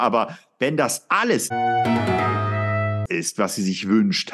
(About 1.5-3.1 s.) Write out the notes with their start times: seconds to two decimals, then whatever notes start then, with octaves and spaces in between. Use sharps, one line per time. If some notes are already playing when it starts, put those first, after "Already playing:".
Already playing: A#2 F#5
1.85 A#2 E5
1.96 G#2
2.07 F#2
2.18 G#2 D#5
2.52 E5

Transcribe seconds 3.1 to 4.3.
ist, was sie sich wünscht,